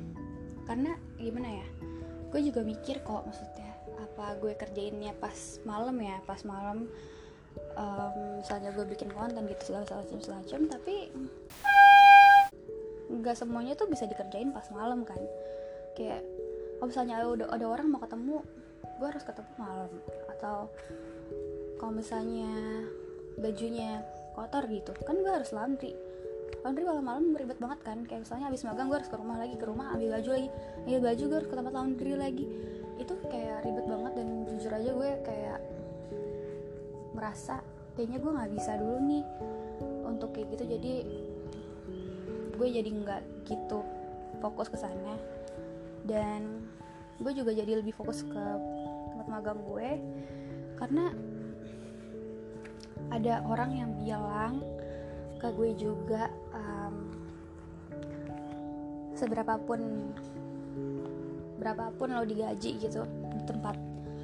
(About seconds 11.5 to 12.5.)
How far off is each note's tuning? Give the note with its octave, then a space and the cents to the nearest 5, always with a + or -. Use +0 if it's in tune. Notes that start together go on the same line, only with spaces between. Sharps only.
G5 +40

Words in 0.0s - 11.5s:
karena gimana ya gue juga mikir kok maksudnya apa gue kerjainnya pas malam ya pas malam um, misalnya gue bikin konten gitu segala macam segala macam tapi